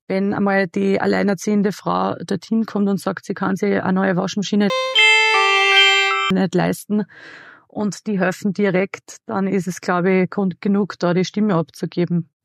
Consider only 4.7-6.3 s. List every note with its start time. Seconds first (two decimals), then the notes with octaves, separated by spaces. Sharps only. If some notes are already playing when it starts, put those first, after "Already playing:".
Already playing: C5
4.95 A4 C7 E7 G7
5.34 G4 D6
5.72 G6 D7 G7
6.11 E6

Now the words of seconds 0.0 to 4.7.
Wenn einmal die alleinerziehende Frau dorthin kommt und sagt, sie kann sich eine neue Waschmaschine